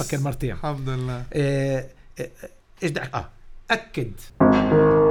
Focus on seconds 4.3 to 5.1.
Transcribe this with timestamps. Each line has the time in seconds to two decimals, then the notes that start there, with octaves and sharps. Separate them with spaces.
4.40 G#1
4.72 D#3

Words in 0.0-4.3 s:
بفكر مرتين. الحمد لله. آه، آه، إيش بدك؟ آه. أكد